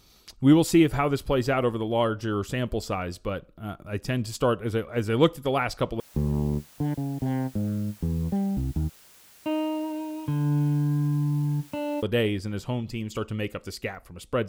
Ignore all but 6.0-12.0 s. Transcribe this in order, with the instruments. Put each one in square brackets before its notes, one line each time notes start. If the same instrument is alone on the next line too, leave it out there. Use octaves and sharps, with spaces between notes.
[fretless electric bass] D2
D3
C#3
C3
G#2
E2
G3
C2
D#2
[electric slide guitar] D#4
D3
D4